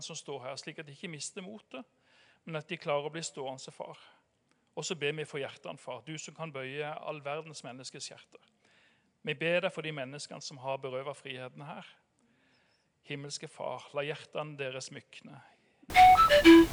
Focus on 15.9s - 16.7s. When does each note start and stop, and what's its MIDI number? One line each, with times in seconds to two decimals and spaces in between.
15.95 16.14 78
16.16 16.26 88
16.29 16.39 74
16.44 16.60 64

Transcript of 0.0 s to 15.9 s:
som står her, slik at de ikke mister motet, men at de klarer å bli stående, far. Og så ber vi for hjertene, far, du som kan bøye all verdens menneskers hjerter. Vi ber deg for de menneskene som har berøvet friheten her. Himmelske Far, la hjertene deres mykne.